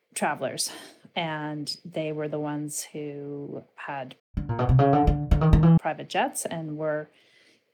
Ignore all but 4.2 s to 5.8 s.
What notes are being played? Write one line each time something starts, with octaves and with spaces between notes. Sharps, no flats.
D3
A#2
B2
C3
C#3
D3
D3
D3
D#3
D#3
E3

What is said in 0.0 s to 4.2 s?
travelers and they were the ones who had